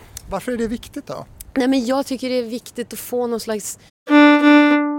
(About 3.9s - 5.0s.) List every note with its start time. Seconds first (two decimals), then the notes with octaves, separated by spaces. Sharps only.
4.08 D4
4.42 D4